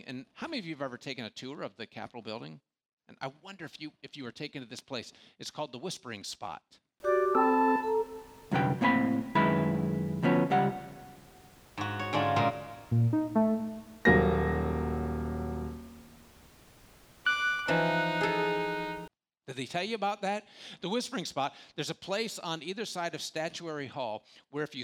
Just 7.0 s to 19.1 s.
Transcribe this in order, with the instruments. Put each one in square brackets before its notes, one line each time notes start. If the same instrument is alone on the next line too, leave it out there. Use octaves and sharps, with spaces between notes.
[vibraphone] F#4 G4 D6 [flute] D5
[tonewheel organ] C4 A4 [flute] A5 [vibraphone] B5
[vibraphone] A4 A#5
[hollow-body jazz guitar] C2 F#2 D3 B4 G5
A2 A#3 C4 G#5 B5
F#2 D#3 G#3 E4 B4 B5
D2 F3 B3 C#4
C#2 G3 F#5
[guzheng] G#2 F#4
C#5
G#2 D3 G#3 C#4 D4 F4
A#2 C#3 G#3 A#4
[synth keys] A#2
D#4
A3
[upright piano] D#1 F#3 A#3 A#6
[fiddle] D6 [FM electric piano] F#6
[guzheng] E3 F3 [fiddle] D#4
[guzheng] G#4 A4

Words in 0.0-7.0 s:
And how many of you have ever taken a tour of the Capitol building? And I wonder if you if you were taken to this place. It's called the Whispering Spot.